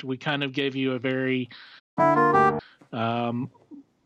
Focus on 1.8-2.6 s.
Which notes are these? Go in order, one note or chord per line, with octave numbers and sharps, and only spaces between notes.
D3 E4
A#3 F4
D2 G4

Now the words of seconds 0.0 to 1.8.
We kind of gave you a very,